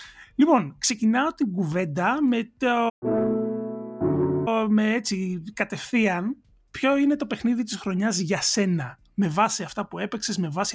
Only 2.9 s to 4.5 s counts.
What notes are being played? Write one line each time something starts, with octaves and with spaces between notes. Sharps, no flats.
B2 A3 E4
F#2 D3 F#3